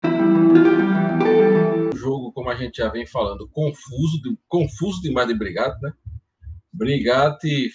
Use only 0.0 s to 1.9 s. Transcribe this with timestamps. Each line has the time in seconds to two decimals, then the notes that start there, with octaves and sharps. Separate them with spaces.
0.04 E2 E4
0.19 G3
0.35 E3
0.50 E2
0.55 F4
0.64 E2 G4
0.79 G3
0.95 E3
1.09 E2
1.20 G4
1.25 E2 A4
1.40 G3
1.55 E3